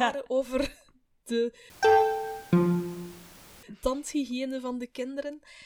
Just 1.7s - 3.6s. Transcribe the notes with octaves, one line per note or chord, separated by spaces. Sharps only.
A4 G5
F3